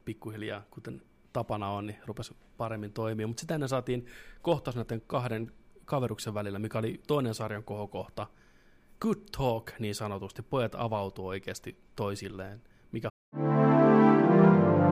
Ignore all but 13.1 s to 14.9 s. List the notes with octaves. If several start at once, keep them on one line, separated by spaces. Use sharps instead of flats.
D3 A3 C4 E4
D3 A3 E4 G4
E3 G3 A#3 F4
G2 D3 F3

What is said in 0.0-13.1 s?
pikkuhiljaa, kuten tapana on, niin rupesi paremmin toimia. Mutta sitten ennen saatiin kohtaus näiden kahden kaveruksen välillä, mikä oli toinen sarjan kohokohta. Good talk, niin sanotusti. Pojat avautuu oikeasti toisilleen, mikä